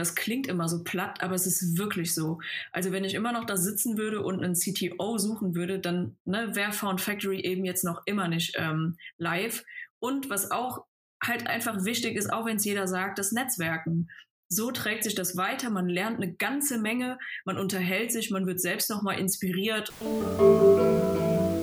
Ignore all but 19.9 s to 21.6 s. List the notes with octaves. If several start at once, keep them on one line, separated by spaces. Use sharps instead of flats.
A3 D4
F#2 A4
E3 A3 E4 G4
F#2 G4
E3 A3 E4 B4
F#2
E3 A3 E4
F#2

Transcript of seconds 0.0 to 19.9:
Das klingt immer so platt, aber es ist wirklich so. Also wenn ich immer noch da sitzen würde und einen CTO suchen würde, dann ne, wäre Found Factory eben jetzt noch immer nicht ähm, live. Und was auch halt einfach wichtig ist, auch wenn es jeder sagt, das Netzwerken. So trägt sich das weiter. Man lernt eine ganze Menge, man unterhält sich, man wird selbst nochmal inspiriert.